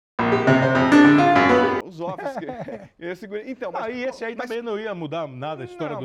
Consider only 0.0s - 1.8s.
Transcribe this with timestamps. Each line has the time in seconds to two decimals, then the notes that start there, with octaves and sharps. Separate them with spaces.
0.19 A#1
0.32 G4
0.47 C3
0.62 C5
0.75 F2
0.92 D4
1.05 D3
1.18 F4
1.36 F#2
1.49 B3
1.63 G4